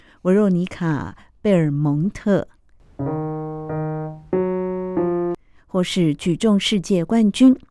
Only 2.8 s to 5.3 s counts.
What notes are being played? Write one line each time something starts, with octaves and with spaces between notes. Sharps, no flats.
C#3
D#3
D#3
F#3
F3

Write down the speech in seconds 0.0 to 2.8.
维若妮卡贝尔蒙特，